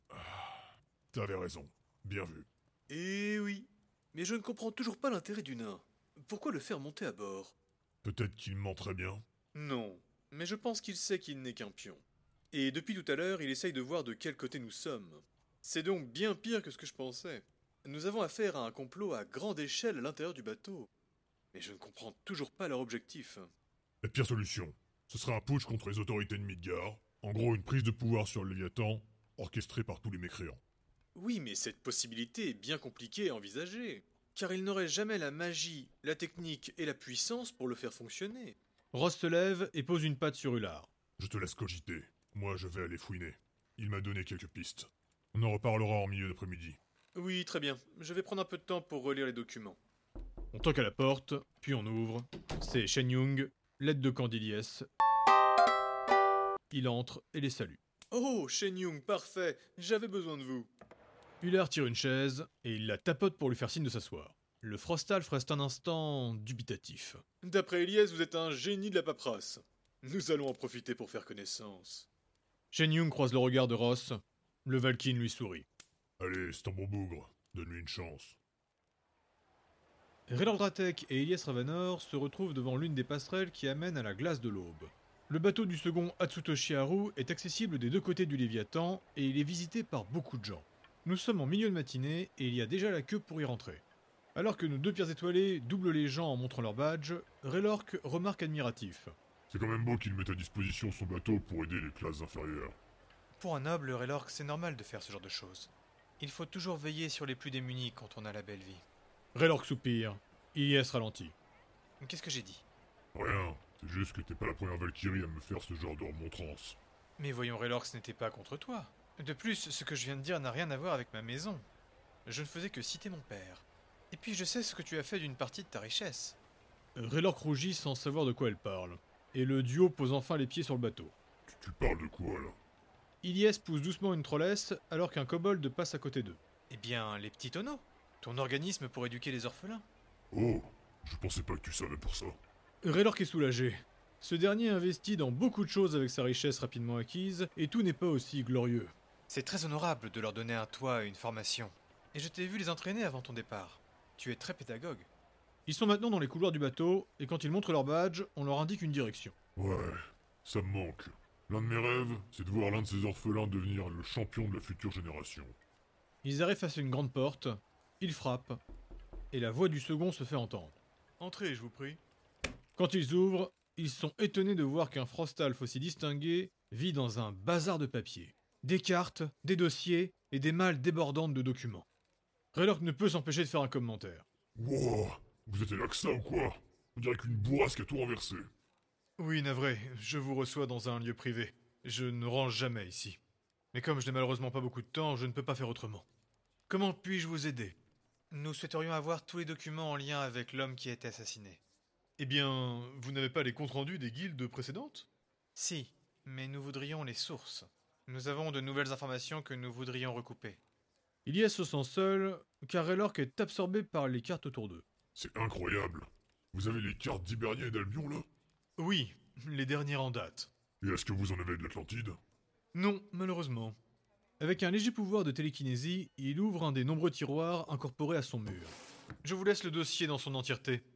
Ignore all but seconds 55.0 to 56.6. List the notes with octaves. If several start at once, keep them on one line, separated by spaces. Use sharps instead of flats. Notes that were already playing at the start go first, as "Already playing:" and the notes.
Already playing: C#5 A5
G4 C5 D#5
F5
E5
G4 B4 D5